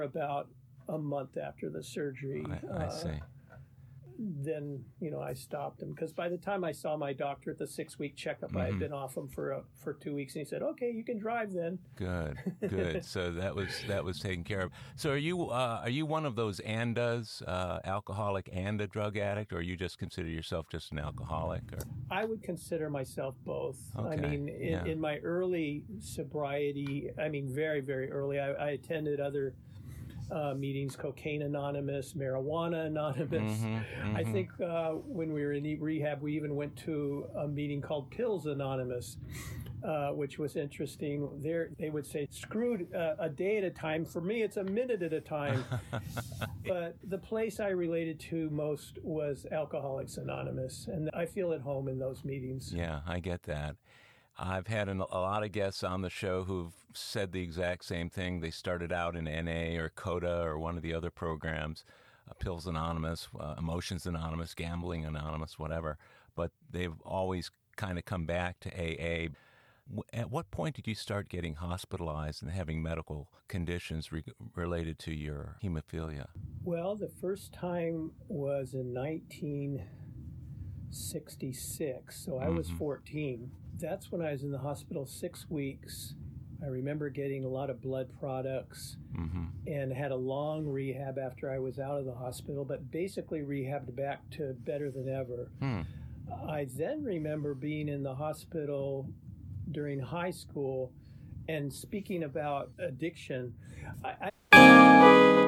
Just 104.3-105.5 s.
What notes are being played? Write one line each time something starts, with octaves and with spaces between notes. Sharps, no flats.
G2 D#3 A#3 C4 G#5 D6
G#4 B4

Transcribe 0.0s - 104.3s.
about a month after the surgery. I, I Uh, see. Then you know I stopped them because by the time I saw my doctor at the six week checkup, I had been off them for a, for two weeks, and he said, "Okay, you can drive then." Good, good. so that was that was taken care of. So are you uh, are you one of those ANDAs, uh, alcoholic and a drug addict, or you just consider yourself just an alcoholic? Or I would consider myself both. I mean, in, yeah. in my early sobriety, I mean, very, very early, I, I attended other uh, meetings Cocaine Anonymous, Marijuana Anonymous. Mm-hmm, I think uh, when we were in rehab, we even went to a meeting called Pills Anonymous. Uh, which was interesting. There, they would say, "Screwed uh, a day at a time." For me, it's a minute at a time. but the place I related to most was Alcoholics Anonymous, and I feel at home in those meetings. yeah, I get that. I've had an, a lot of guests on the show who've said the exact same thing. They started out in NA or CODA or one of the other programs, uh, Pills Anonymous, uh, Emotions Anonymous, Gambling Anonymous, whatever. But they've always kind of come back to AA. At what point did you start getting hospitalized and having medical conditions re- related to your hemophilia? Well, the first time was in 1966, so I was mm-hmm. 14. That's when I was in the hospital six weeks. I remember getting a lot of blood products mm-hmm. and had a long rehab after I was out of the hospital, but basically rehabbed back to better than ever. Hmm. I then remember being in the hospital during high school and speaking about addiction, I,